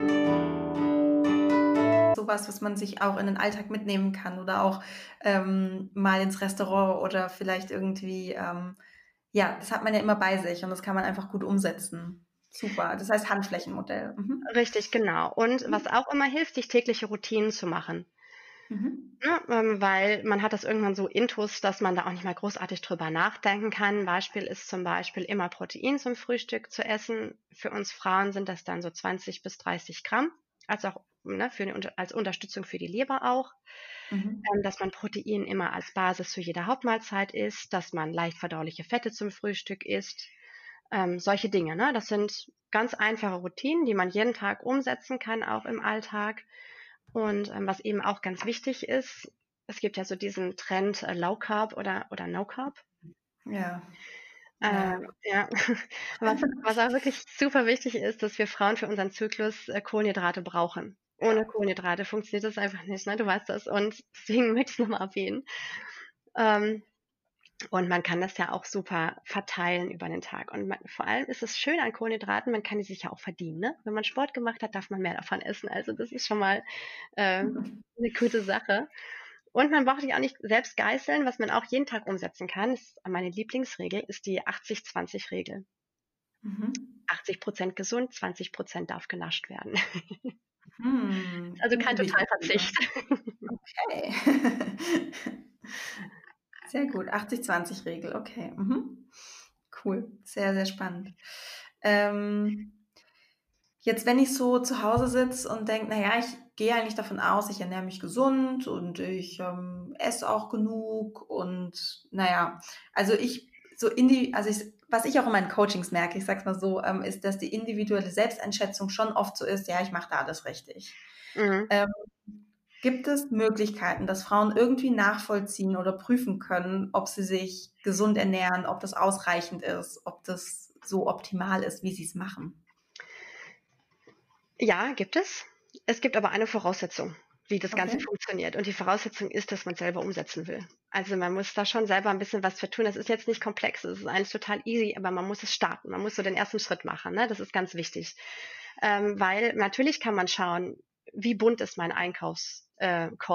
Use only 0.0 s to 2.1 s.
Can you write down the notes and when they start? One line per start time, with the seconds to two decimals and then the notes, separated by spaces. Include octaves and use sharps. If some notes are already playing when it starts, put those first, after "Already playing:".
Already playing: G2 D3 G3 B3 A4
0.08 D5
0.24 E2 D3 B3
0.75 D3 B3 D4
1.24 G2 G3 D4 D5
1.49 B4
1.74 A2 A3 E4 A4
1.92 E5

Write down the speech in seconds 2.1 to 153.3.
sowas, was man sich auch in den Alltag mitnehmen kann oder auch ähm, mal ins Restaurant oder vielleicht irgendwie, ähm, ja, das hat man ja immer bei sich und das kann man einfach gut umsetzen. Super, das heißt Handflächenmodell. Mhm. Richtig, genau. Und mhm. was auch immer hilft, sich tägliche Routinen zu machen. Mhm. Ja, ähm, weil man hat das irgendwann so intus, dass man da auch nicht mal großartig drüber nachdenken kann. Ein Beispiel ist zum Beispiel immer Protein zum Frühstück zu essen. Für uns Frauen sind das dann so 20 bis 30 Gramm, als auch ne, für eine, als Unterstützung für die Leber auch. Mhm. Ähm, dass man Protein immer als Basis für jede Hauptmahlzeit isst, dass man leicht verdauliche Fette zum Frühstück isst, ähm, solche Dinge, ne? Das sind ganz einfache Routinen, die man jeden Tag umsetzen kann, auch im Alltag. Und ähm, was eben auch ganz wichtig ist, es gibt ja so diesen Trend äh, Low Carb oder, oder No Carb. Ja. Äh, ja. was, was auch wirklich super wichtig ist, dass wir Frauen für unseren Zyklus äh, Kohlenhydrate brauchen. Ohne Kohlenhydrate funktioniert das einfach nicht, ne? Du weißt das. Und deswegen möchte ich es nochmal erwähnen. Ähm, und man kann das ja auch super verteilen über den Tag. Und man, vor allem ist es schön an Kohlenhydraten, man kann die sich ja auch verdienen. Ne? Wenn man Sport gemacht hat, darf man mehr davon essen. Also das ist schon mal äh, eine gute Sache. Und man braucht sich auch nicht selbst geißeln, was man auch jeden Tag umsetzen kann. Ist, meine Lieblingsregel ist die 80-20-Regel. Mhm. 80 Prozent gesund, 20 Prozent darf genascht werden. Hm. Also kein Totalverzicht. Okay. Sehr gut. 80-20-Regel, okay. Mhm. Cool. Sehr, sehr spannend. Ähm, jetzt, wenn ich so zu Hause sitze und denke, naja, ich gehe eigentlich davon aus, ich ernähre mich gesund und ich ähm, esse auch genug und naja, also ich so in die, also ich, was ich auch in meinen Coachings merke, ich sag's mal so, ähm, ist, dass die individuelle Selbsteinschätzung schon oft so ist, ja, ich mache da alles richtig. Mhm. Ähm, gibt es Möglichkeiten, dass Frauen irgendwie nachvollziehen oder prüfen können, ob sie sich gesund ernähren, ob das ausreichend ist, ob das so optimal ist, wie sie es machen? Ja, gibt es. Es gibt aber eine Voraussetzung wie das Ganze okay. funktioniert. Und die Voraussetzung ist, dass man selber umsetzen will. Also man muss da schon selber ein bisschen was für tun. Das ist jetzt nicht komplex, es ist eigentlich total easy, aber man muss es starten. Man muss so den ersten Schritt machen. Ne? Das ist ganz wichtig. Ähm, weil natürlich kann man schauen, wie bunt ist mein Einkaufskorb, äh,